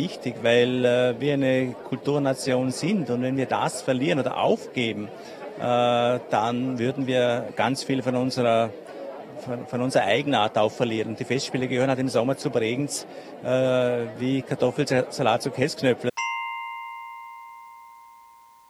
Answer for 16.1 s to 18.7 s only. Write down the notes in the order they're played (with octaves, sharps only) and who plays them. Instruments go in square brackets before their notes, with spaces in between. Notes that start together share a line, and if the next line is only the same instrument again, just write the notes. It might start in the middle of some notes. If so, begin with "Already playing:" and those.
[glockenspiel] A#5 C6 C7 F7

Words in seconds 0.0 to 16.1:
wichtig, weil äh, wir eine Kulturnation sind und wenn wir das verlieren oder aufgeben, dann würden wir ganz viel von unserer von, von unserer Eigenart auch verlieren. Die Festspiele gehören halt im Sommer zu Bregenz äh, wie Kartoffelsalat zu Käsknöpfel,